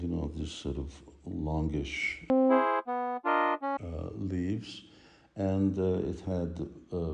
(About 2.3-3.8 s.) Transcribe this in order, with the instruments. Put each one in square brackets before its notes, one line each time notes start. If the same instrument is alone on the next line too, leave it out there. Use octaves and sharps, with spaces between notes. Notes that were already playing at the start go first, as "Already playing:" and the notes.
Already playing: [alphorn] C4
[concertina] E4 G#4 C5
B3
D4 F4 A#4 D#5
C#4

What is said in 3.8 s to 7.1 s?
uh, leaves, and uh, it had uh,